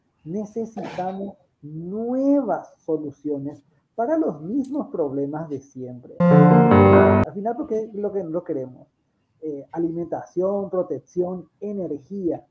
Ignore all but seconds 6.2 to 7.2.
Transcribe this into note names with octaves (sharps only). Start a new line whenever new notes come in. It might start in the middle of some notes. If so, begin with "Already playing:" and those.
Already playing: F3
D3
A#3
G2
G1